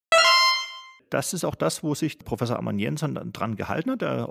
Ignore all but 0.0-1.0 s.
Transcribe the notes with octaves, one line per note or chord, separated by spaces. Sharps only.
E5
F6
C6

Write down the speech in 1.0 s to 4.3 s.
das ist auch das, wo sich Professor Amann Jensen dran gehalten hat. Er